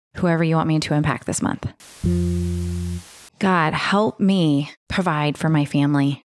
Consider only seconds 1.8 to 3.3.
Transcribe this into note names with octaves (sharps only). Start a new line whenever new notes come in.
F2 F3